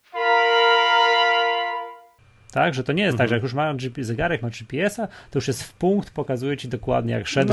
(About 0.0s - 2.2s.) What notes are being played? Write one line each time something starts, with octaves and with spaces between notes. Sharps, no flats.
F4 A#4 F5 B5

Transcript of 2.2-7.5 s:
Tak, że to nie jest mhm. tak, że jak mhm. już ma zegarek, ma GPS-a, to już jest w punkt, pokazuje ci dokładnie, jak szedł,